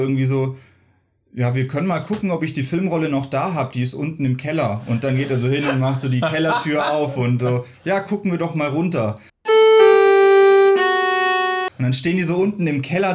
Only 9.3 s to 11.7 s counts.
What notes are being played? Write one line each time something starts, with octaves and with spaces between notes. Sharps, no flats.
A4
G4
F#4